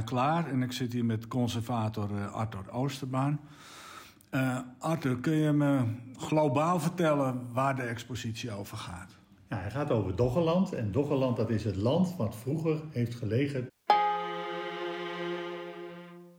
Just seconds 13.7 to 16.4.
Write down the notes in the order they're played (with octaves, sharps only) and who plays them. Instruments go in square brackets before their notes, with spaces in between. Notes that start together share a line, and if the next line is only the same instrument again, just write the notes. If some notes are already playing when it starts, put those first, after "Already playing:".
[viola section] F3 [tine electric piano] G#4 [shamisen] G#5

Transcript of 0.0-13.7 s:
klaar. En ik zit hier met conservator uh, Arthur Oosterbaan. Uh, Arthur, kun je me globaal vertellen waar de expositie over gaat? Ja, hij gaat over Doggerland. En Doggerland dat is het land wat vroeger heeft gelegen